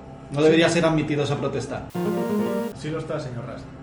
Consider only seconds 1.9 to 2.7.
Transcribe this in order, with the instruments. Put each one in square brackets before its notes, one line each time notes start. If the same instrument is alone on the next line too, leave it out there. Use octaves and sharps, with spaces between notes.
[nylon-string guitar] D#3 [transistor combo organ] F3
[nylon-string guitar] G#3
G3
[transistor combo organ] A#3
[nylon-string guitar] G#3
[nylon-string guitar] F3 [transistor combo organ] A#3
[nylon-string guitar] G3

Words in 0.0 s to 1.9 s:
No debería ser admitido esa protesta.